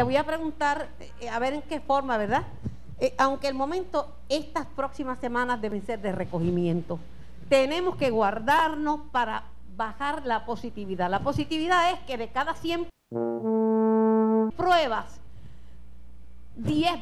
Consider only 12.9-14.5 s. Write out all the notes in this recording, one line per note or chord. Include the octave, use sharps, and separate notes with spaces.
A#2
A3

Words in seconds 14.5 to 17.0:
pruebas, 10